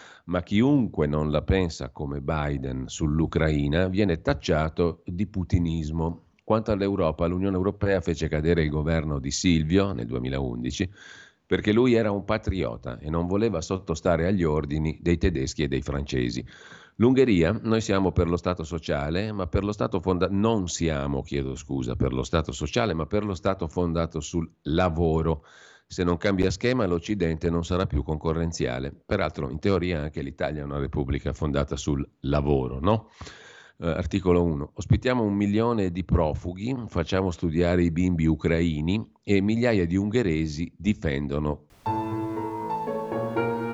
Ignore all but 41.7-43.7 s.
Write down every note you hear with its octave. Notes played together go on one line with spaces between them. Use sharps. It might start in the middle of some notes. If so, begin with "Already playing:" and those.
A2 A5
A2
A3 A#5
E3
A5
A3 C#5
A#2 C#5
A#2 A#4